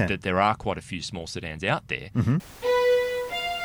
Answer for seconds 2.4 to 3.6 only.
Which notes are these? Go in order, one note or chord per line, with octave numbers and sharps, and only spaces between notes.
B4
F5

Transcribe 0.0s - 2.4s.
That, that there are quite a few small sedans out there, Mhm.